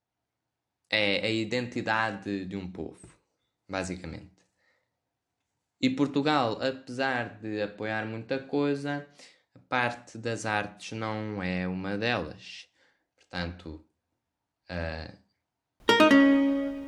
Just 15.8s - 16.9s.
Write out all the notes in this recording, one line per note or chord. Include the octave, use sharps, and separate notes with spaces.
A#4
D#4
C#4